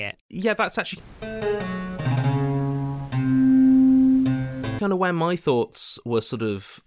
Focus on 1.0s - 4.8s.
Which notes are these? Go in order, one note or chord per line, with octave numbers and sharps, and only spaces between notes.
A3
G#3
F#3
D#3
C3
C#3
C3
C#3
C3
C3
A2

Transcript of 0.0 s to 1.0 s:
it. Yeah, that's actually